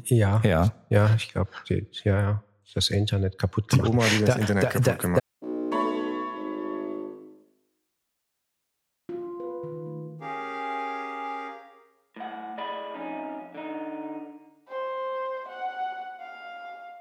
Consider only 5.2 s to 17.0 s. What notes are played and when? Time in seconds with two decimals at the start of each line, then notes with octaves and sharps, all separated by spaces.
5.42 B1
5.72 A3 C#5 B5
6.33 G#1
9.09 F4
9.40 B4
9.63 D#3
9.86 A3
10.21 C#4 G4 G#4 A#4 F5
12.16 A2 F#5
12.58 A2 G#4 D5 D#5 B5
12.94 F2 C#4 D#4
13.55 D3 D#4
14.68 C5
15.48 F#5
16.20 F5